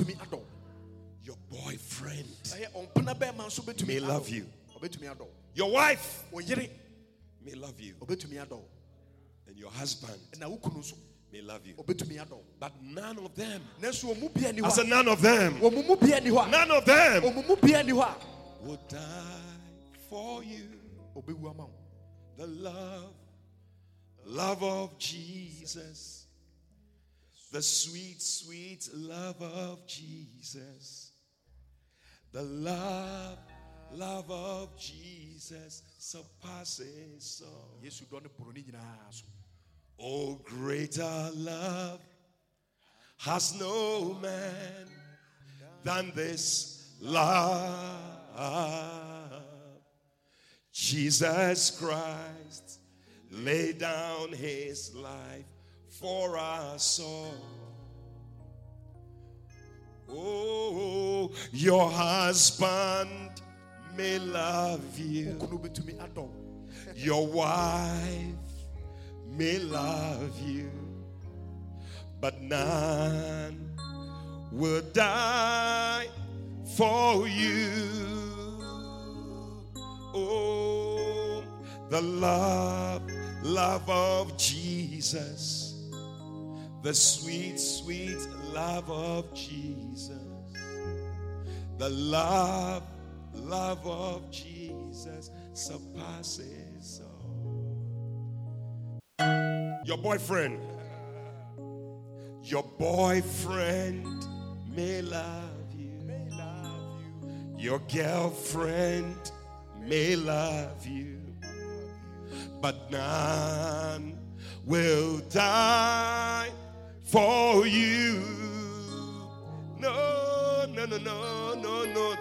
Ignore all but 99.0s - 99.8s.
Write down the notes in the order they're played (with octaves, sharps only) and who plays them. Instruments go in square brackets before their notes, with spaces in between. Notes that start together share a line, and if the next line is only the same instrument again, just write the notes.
[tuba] D#3 [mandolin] E5 F#5 F#6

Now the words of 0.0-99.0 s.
Your boyfriend may love you. Your wife may love you. And your husband may love you. But none of them, I said, none of them, none of them would die for you. The love, love of Jesus, the sweet, sweet love of Jesus. The love, love of Jesus surpasses all. Oh, greater love has no man than this love. Jesus Christ laid down his life for us all. Oh, your husband may love you. Your wife may love you. But none will die for you. Oh, the love, love of Jesus the sweet, sweet love of Jesus. The love, love of Jesus surpasses all.